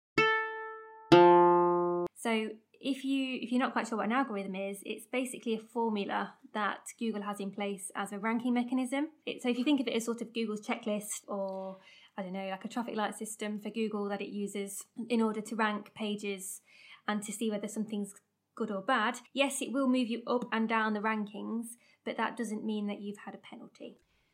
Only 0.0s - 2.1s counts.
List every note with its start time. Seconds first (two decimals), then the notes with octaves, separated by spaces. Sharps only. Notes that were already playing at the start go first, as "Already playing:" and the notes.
0.18 A4
1.12 F3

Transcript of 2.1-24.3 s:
So if you if you're not quite sure what an algorithm is, it's basically a formula that Google has in place as a ranking mechanism. It, so if you think of it as sort of Google's checklist or I don't know, like a traffic light system for Google that it uses in order to rank pages and to see whether something's good or bad. Yes, it will move you up and down the rankings, but that doesn't mean that you've had a penalty.